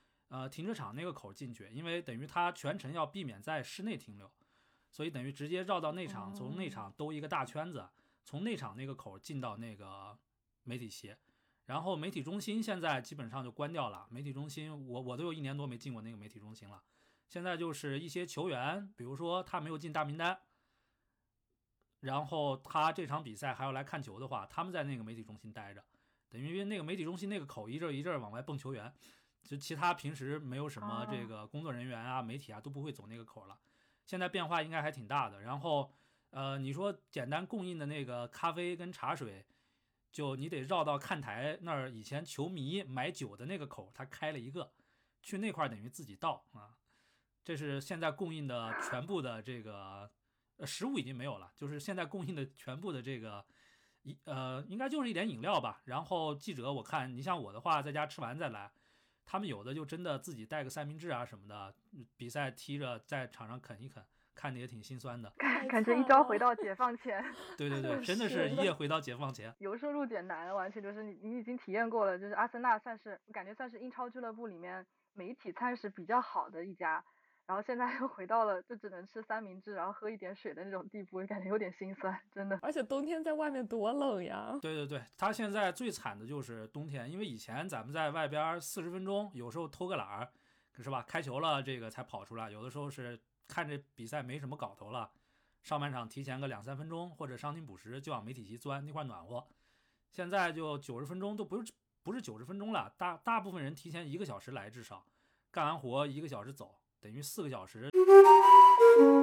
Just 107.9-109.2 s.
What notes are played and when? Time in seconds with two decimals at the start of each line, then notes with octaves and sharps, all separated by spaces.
107.94 F#4
108.07 G4
108.25 A#5
108.42 B5
108.79 A#4
108.98 C#4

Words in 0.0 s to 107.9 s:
呃停车场那个口进去。因为等于他全程要避免在室内停留，所以等于直接绕到内场，从内场兜一个大圈子，从内场那个口进到那个媒体席。然后媒体中心现在基本上就关掉了。媒体中心，我我都有一年多没进过那个媒体中心了。现在就是一些球员，比如说他没有进大名单，然后他这场比赛还要来看球的话，他们在那个媒体中心待着，等于那个媒体中心那个口一阵一阵往外蹦球员，就其他平时没有什么这个工作人员啊、媒体啊都不会走那个口了。现在变化应该还挺大的。然后，呃，你说简单供应的那个咖啡跟茶水。就你得绕到看台那儿，以前球迷买酒的那个口，他开了一个，去那块儿等于自己倒啊。这是现在供应的全部的这个，呃，食物已经没有了，就是现在供应的全部的这个，一呃，应该就是一点饮料吧。然后记者，我看你像我的话，在家吃完再来，他们有的就真的自己带个三明治啊什么的，比赛踢着在场上啃一啃。看的也挺心酸的，感觉一朝回到解放前。对对对， 真的是一夜回到解放前。由奢入俭难，完全就是你你已经体验过了，就是阿森纳算是感觉算是英超俱乐部里面媒体餐食比较好的一家，然后现在又回到了就只能吃三明治，然后喝一点水的那种地步，感觉有点心酸，真的。而且冬天在外面多冷呀。对对对，他现在最惨的就是冬天，因为以前咱们在外边四十分钟，有时候偷个懒儿，是吧？开球了这个才跑出来，有的时候是。看这比赛没什么搞头了，上半场提前个两三分钟或者伤停补时就往媒体席钻那块暖和。现在就九十分钟都不是不是九十分钟了，大大部分人提前一个小时来，至少干完活一个小时走，等于四个小时。